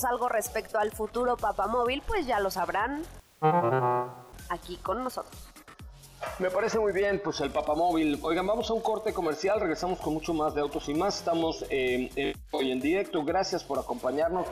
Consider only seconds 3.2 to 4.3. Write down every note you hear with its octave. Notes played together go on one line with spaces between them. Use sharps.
D#3
F3
A#2
C3
B2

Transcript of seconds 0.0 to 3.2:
algo respecto al futuro papamóvil, pues ya lo sabrán